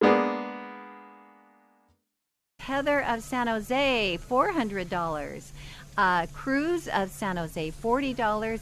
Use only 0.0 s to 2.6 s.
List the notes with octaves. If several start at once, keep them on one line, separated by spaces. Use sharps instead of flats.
G#3 A#3 B3 D4 G#4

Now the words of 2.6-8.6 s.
Heather of San Jose, four hundred dollars. Uh, Cruz of San Jose, forty dollars.